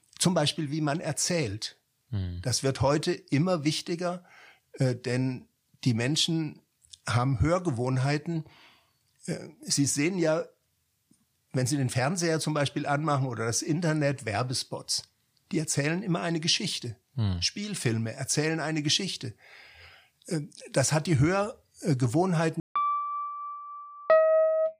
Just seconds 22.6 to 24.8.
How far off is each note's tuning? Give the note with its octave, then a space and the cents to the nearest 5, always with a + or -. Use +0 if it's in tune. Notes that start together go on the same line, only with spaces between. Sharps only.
D6 -15
D#5 +40